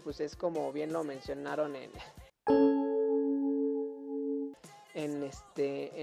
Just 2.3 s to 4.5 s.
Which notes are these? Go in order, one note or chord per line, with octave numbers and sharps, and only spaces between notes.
C#4 A4 G#5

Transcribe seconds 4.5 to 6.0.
en este